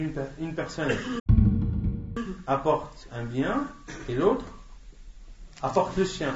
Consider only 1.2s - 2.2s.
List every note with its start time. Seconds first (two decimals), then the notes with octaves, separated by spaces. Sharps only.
1.29 A2
1.37 G2
1.45 F#2
1.62 F#2
1.73 E2
1.84 F#2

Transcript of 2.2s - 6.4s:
apporte un bien et l'autre apporte le sien.